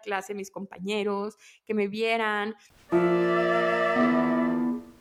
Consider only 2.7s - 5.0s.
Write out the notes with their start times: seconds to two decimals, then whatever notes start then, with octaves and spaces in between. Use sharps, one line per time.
2.92 F3 A#3 D5 E5
3.96 B3 E4 G#4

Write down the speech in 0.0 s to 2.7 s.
clase a mis compañeros, que me vieran,